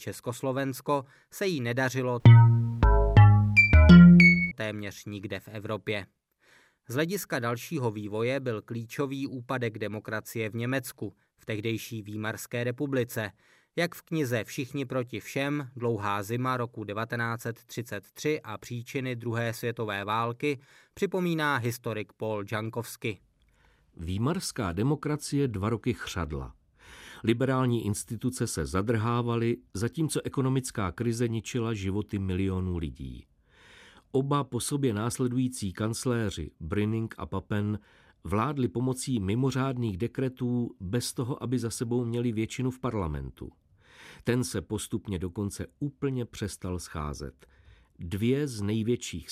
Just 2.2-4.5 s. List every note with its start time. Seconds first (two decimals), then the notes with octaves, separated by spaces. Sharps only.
2.26 A#2
2.83 G#1
3.17 G#2
3.57 D7
3.73 D#2
3.89 F3
4.20 C#7